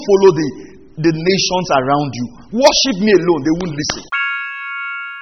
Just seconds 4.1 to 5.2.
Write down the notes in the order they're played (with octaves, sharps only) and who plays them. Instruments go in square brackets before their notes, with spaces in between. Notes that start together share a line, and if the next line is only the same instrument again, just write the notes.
[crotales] C#6 F6 G#6 C#7 E7 F7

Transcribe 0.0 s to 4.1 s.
follow the, the nations around you. Worship me alone, they won't listen.